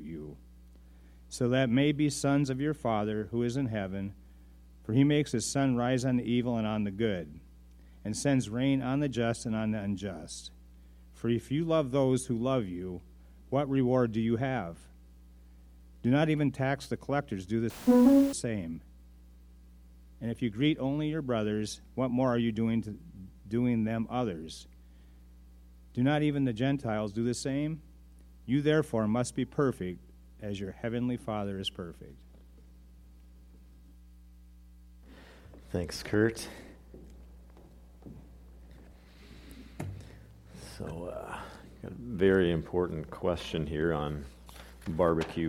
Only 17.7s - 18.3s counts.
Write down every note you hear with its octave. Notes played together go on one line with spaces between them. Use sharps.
B3
C#4